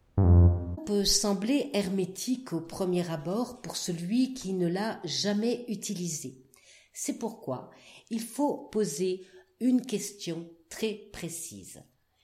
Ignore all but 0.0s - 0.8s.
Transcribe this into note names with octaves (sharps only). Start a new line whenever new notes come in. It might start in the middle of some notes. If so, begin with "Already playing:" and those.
G2
F2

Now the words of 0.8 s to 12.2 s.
peut sembler hermétique au premier abord pour celui qui ne l'a jamais utilisé. C'est pourquoi il faut poser une question très précise.